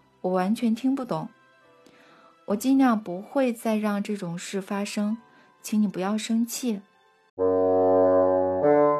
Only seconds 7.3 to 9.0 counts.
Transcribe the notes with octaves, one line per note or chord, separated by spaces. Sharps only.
F#2
D3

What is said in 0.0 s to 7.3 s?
我完全听不懂。我尽量不会再让这种事发生，请你不要生气。